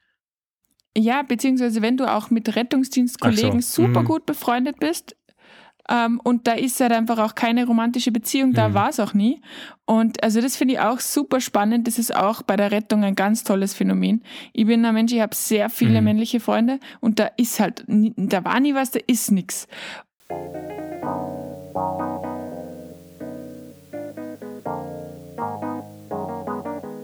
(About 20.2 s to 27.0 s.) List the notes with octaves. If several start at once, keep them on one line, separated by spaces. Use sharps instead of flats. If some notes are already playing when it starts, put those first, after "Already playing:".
F2 D3 F4 G#4
D#4 F#4
G#4
D#4 F#4
F4
F#2 D3 B3 D#4
F#2 D#3
B3 D#4
B3 D#4
F2 D#3
F#2 D3 B3 D#4
G#2 D#3 D4 F4
B3 D#4
G#3 B3
F2 D3 A#3
G#2 D#3 A#3
B3 D#4
F#2 D#3 G#3
A#3
G#3 B3
A#3 D4
D#3 G#3 B3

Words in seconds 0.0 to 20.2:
Ja, beziehungsweise wenn du auch mit Rettungsdienstkollegen so. super mhm. gut befreundet bist, ähm, und da ist halt einfach auch keine romantische Beziehung, da mhm. war es auch nie. Und also das finde ich auch super spannend. Das ist auch bei der Rettung ein ganz tolles Phänomen. Ich bin ein Mensch, ich habe sehr viele mhm. männliche Freunde und da ist halt, da war nie was, da ist nichts.